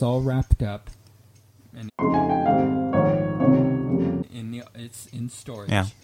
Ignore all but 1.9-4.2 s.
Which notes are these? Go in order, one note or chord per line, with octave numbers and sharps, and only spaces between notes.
F2 C#3 G#3 D#4 C6
G#5
G5
G#1 G#2 G3 C4 F5
A#1 G#2 D#3 C#5
C#2 C3 D#3 G3 C4 C#5
F2 C#3 G3 A#3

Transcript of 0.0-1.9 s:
all wrapped up, and